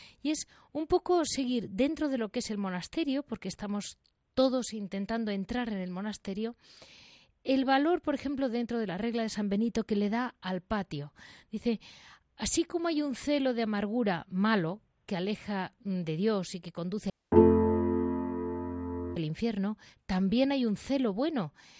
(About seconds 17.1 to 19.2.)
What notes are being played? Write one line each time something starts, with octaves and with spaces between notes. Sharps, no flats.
F2 A3